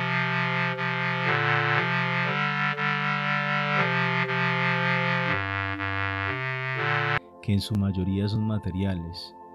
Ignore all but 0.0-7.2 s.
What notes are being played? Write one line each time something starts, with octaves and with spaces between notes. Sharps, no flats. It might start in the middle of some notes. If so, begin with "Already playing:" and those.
Already playing: C3 F3
C3 F3
A#2 D3
C3 F3
D3 G3
D3 G3
C3 F3
C3 F3
G2
G2
C3
A#2 D3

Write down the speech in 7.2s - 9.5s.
que en su mayoría son materiales